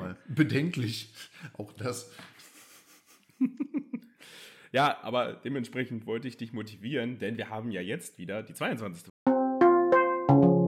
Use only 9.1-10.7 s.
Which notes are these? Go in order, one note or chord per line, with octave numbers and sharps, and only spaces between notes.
C4
F4
C5
C#3
F3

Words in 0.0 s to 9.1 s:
mal. Bedenklich. Auch das. ja, aber dementsprechend wollte ich dich motivieren, denn wir haben ja jetzt wieder die 22.